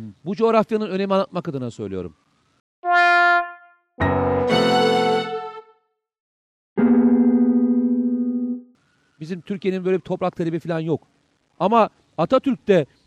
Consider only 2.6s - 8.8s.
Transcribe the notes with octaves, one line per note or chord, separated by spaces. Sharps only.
F4
F#1 F#2 B3 A#6
C3 F3 A3 A4 F#5
A#3 B3 G4 G#4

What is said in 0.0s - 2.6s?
Bu coğrafyanın önemi anlatmak adına söylüyorum.